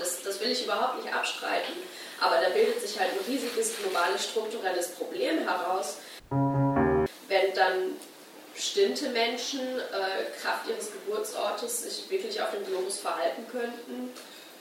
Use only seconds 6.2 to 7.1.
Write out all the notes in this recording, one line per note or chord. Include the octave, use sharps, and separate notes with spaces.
C#3
C#3
D#2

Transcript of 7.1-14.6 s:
wenn dann bestimmte Menschen äh, Kraft ihres Geburtsortes sich wirklich auf dem Globus verhalten könnten,